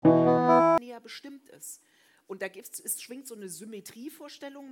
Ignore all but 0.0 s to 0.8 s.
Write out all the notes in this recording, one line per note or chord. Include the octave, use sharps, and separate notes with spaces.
B2 E3
B3
E4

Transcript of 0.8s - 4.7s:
näher bestimmt ist. Und da gibt's, es schwingt so eine Symmetrievorstellung